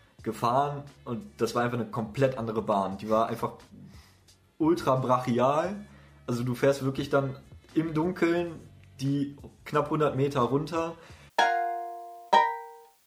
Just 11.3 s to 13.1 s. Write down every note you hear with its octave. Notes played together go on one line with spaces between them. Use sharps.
F4 A#4 F5 F#5 G#5
A#4 G5 A#5 B5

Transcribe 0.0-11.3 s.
gefahren und das war einfach eine komplett andere Bahn. Die war einfach ultra brachial. Also du fährst wirklich dann im Dunkeln die knapp 100 Meter runter